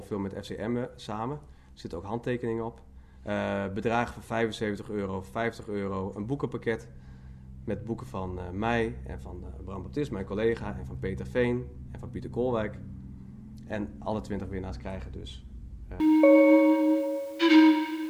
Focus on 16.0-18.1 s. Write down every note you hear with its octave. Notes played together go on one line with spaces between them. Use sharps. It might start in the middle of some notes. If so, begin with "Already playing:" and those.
Already playing: D#4
C#5
E4
D#4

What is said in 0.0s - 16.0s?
veel met FCM samen. Er zitten ook handtekeningen op. Bedragen van 75 euro, 50 euro. Een boekenpakket met boeken van uh, mij en van Bram Baptist, mijn collega, en van Peter Veen en van Pieter Koolwijk. En alle 20 winnaars krijgen dus